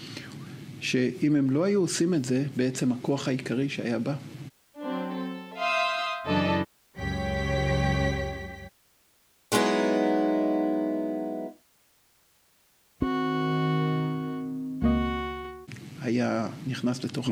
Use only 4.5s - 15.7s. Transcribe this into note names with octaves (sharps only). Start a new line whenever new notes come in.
F#3 C4 D4
A4
E5 F5 C6 D#6 E6 G6
F#2 C#3 E3 D4 A4 D#5
C#2 F#2 G4 C#5 G5 B6
F#3 G#3 B3 D#4 E4
D#3 C4 F#4
C#2 A#3 F#4 D#5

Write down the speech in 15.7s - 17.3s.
היה נכנס לתוך mm-hmm.